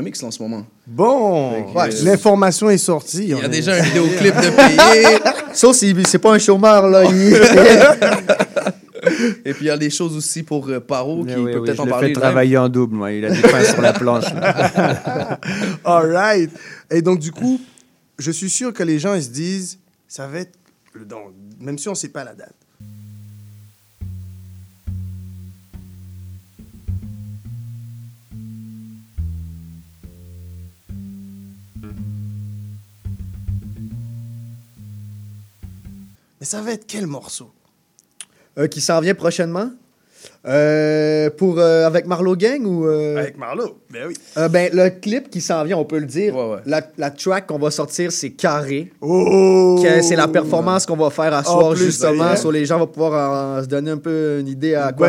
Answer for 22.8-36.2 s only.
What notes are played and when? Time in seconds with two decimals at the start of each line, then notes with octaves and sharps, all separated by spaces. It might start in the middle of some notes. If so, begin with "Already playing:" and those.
Already playing: G#2
24.01 F#2
24.87 F#2
25.74 F#2
26.59 F2
26.73 F#2
26.88 F#2
27.02 G#2
27.45 A#2
28.31 A2
29.17 E2
30.03 F2
30.89 G2
31.75 A2
31.83 G#2
31.90 G2
31.97 G#2
33.05 G2
33.19 F#2
33.34 G2
33.48 G2
33.62 G#2
33.76 A2
33.91 A#2
34.77 G#2
35.63 F#2
35.85 G2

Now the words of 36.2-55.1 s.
mais ça va être quel morceau? Euh, qui s'en vient prochainement? Euh, pour, euh, avec Marlowe Gang ou. euh, Avec Marlowe, ben oui. euh, ben, le clip qui s'en vient, on peut le dire. La, la track qu'on va sortir, c'est Carré. Oh! Que C'est la performance qu'on va faire à En soir, plus, justement. d'ailleurs. Sur les gens vont pouvoir en- se donner un peu une idée à Une quoi